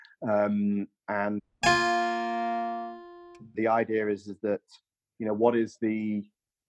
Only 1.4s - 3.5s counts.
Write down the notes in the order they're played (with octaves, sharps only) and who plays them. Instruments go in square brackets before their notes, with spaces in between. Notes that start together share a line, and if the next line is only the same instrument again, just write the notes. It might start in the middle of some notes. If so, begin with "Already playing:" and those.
[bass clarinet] A#3 [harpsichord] F4 G#5